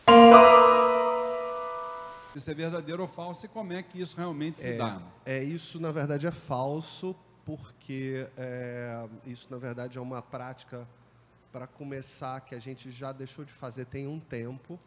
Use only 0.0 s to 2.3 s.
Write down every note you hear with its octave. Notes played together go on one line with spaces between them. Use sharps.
A#3 C6 F7
B4 E5 A#5 D6 D#6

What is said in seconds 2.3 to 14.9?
isso é verdadeiro ou falso e como é que isso realmente se é, dá. É isso, na verdade, é falso, porque é, isso, na verdade, é uma prática para começar que a gente já deixou de fazer tem um tempo.